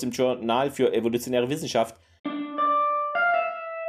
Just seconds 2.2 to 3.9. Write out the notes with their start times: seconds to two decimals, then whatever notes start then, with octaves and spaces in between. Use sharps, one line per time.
2.26 D4
2.58 D5
3.15 F5
3.34 E5